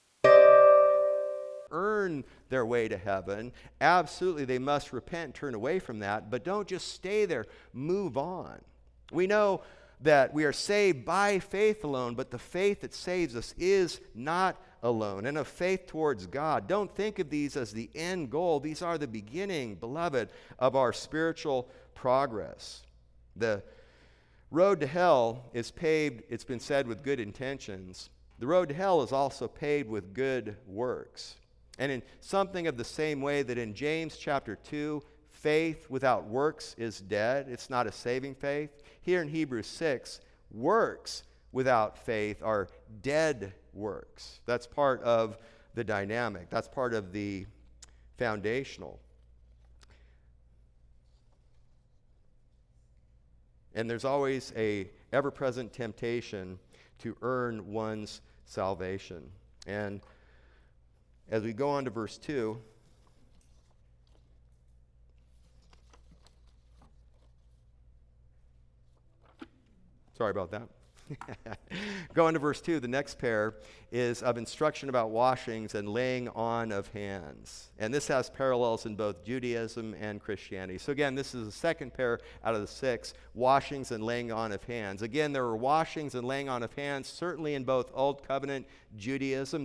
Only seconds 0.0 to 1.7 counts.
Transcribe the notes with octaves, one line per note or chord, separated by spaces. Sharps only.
G4 C5 D5 D#5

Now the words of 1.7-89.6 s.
earn their way to heaven. Absolutely, they must repent and turn away from that, but don't just stay there. Move on. We know that we are saved by faith alone, but the faith that saves us is not alone, and of faith towards God. Don't think of these as the end goal. These are the beginning, beloved, of our spiritual progress. The road to hell is paved, it's been said, with good intentions. The road to hell is also paved with good works. And in something of the same way that in James chapter 2, faith without works is dead, it's not a saving faith. Here in Hebrews 6, works without faith are dead works. That's part of the dynamic, that's part of the foundational. And there's always a ever-present temptation to earn one's salvation. And as we go on to verse 2, sorry about that. Going to verse 2, the next pair is of instruction about washings and laying on of hands. And this has parallels in both Judaism and Christianity. So, again, this is the second pair out of the six washings and laying on of hands. Again, there are washings and laying on of hands, certainly in both Old Covenant Judaism.